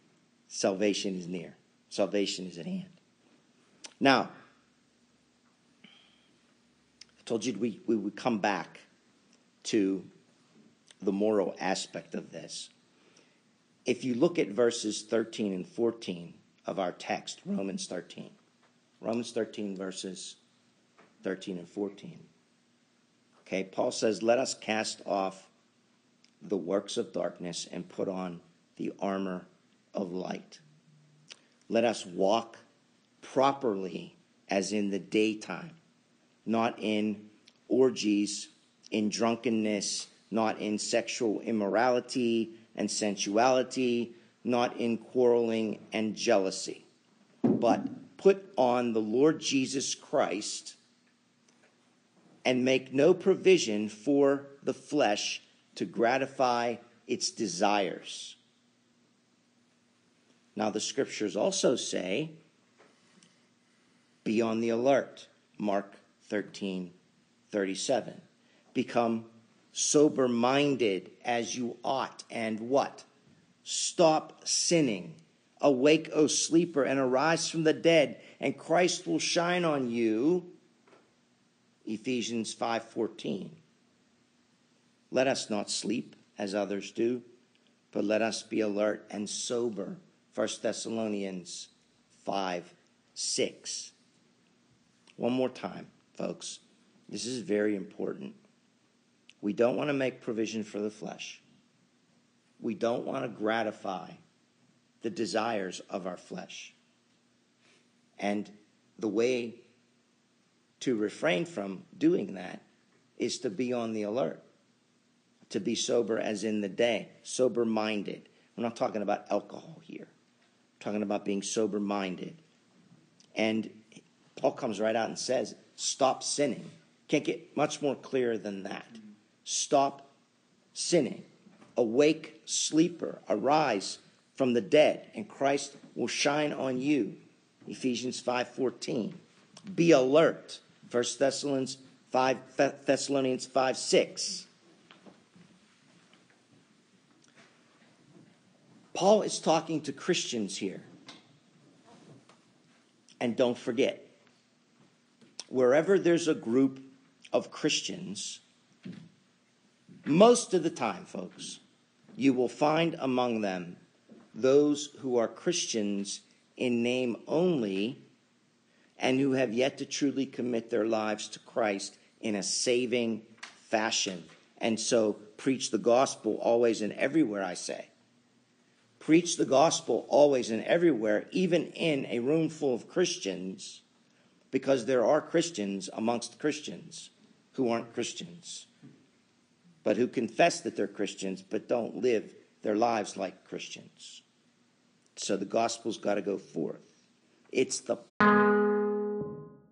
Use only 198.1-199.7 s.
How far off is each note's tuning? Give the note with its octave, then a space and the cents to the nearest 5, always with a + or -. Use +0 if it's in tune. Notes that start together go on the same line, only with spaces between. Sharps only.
G#3 +0 B3 -15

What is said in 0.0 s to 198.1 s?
Salvation is near, salvation is at hand. Now, I told you we, we would come back to the moral aspect of this. If you look at verses 13 and 14 of our text, Romans 13, Romans 13, verses 13 and 14. Okay, Paul says, Let us cast off the works of darkness and put on the armor of light. Let us walk properly as in the daytime not in orgies, in drunkenness, not in sexual immorality and sensuality, not in quarreling and jealousy, but put on the Lord Jesus Christ and make no provision for the flesh to gratify its desires. Now, the scriptures also say, be on the alert. Mark 13 37. Become sober minded as you ought, and what? Stop sinning. Awake, O sleeper, and arise from the dead, and Christ will shine on you. Ephesians 5:14. Let us not sleep as others do, but let us be alert and sober. 1 Thessalonians 5 6. One more time folks. This is very important. We don't want to make provision for the flesh. We don't want to gratify the desires of our flesh. And the way to refrain from doing that is to be on the alert, to be sober as in the day, sober minded. We're not talking about alcohol here, talking about being sober minded. And Paul comes right out and says, Stop sinning. Can't get much more clear than that. Stop sinning. Awake, sleeper, arise from the dead, and Christ will shine on you. Ephesians 5:14. Be alert. 1 Thessalonians 5 Thessalonians 5 6. Paul is talking to Christians here. And don't forget, wherever there's a group of Christians, most of the time, folks, you will find among them those who are Christians in name only and who have yet to truly commit their lives to Christ in a saving fashion. And so preach the gospel always and everywhere, I say. Preach the gospel always and everywhere, even in a room full of Christians, because there are Christians amongst Christians who aren't Christians, but who confess that they're Christians, but don't live their lives like Christians. So the gospel's got to go forth. It's the